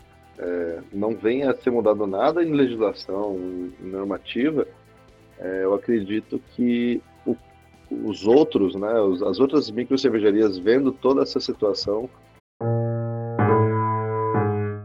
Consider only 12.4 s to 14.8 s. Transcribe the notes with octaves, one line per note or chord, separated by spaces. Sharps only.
A#2
G#2
A2
G#2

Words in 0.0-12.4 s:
é, não venha a ser mudado nada em legislação, em normativa, é, eu acredito que o, os outros, né, os, as outras micro cervejarias vendo toda essa situação,